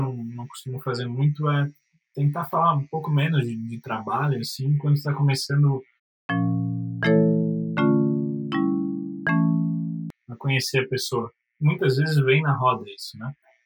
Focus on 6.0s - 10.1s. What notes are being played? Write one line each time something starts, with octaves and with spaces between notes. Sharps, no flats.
A#2 F3 C#4
E3 A3 E4 A4 C#5
D3 A3 C#4 F4
G3 C#4 E4
E3 A3 C#4